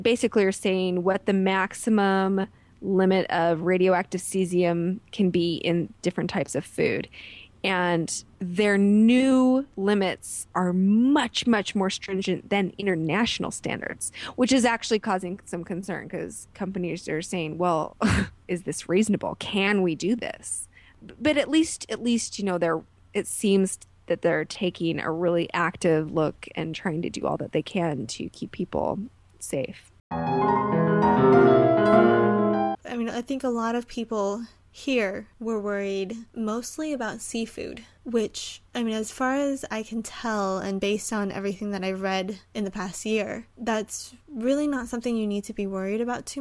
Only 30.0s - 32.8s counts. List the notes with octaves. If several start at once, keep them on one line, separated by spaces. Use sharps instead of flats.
E2 G#5
C3 G#5
G#3 C6
A#5
G#3 C6
E3
G#3
E2 A#5
C3
A#2 F5
E4
E4
G#3
E5
A#2 F5
G#3
G#3
E4
G5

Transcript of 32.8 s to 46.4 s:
I mean i think a lot of people here, we're worried mostly about seafood, which, I mean, as far as I can tell, and based on everything that I've read in the past year, that's really not something you need to be worried about too